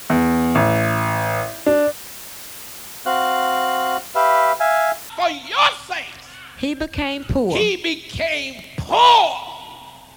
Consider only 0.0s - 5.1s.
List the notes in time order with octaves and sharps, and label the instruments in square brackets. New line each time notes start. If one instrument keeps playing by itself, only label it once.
[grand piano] E2
A1
D4
[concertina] C4 F#4 F5 F#6
G4 B4 E5 F5
E5 F5 G#5